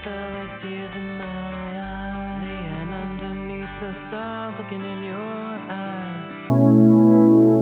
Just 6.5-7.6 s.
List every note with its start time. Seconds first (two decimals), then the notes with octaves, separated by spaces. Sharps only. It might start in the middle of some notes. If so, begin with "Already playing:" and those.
Already playing: B2 A3 C#4 E4
7.02 B2 A3 C#4 E4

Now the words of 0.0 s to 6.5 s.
fell like tears in my eyes. And underneath the stars, looking in your eyes.